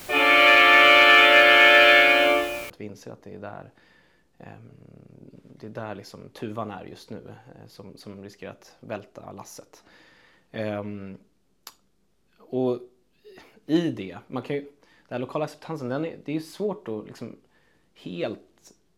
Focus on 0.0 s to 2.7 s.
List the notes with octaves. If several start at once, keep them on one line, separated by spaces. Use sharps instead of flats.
C#4 D4 F4 A4 D5